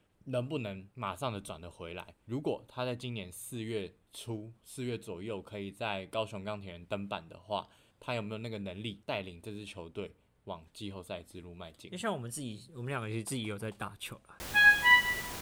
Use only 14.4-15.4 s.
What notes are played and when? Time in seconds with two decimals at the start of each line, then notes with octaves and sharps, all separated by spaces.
14.55 G#5
14.84 B5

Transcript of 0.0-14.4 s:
能不能马上的转得回来？如果他在今年四月初、四月左右可以在高雄钢铁人登板的话，他有没有那个能力带领这支球队往季后赛之路迈进？就像我们自己，我们两个其实自己有在打球啦。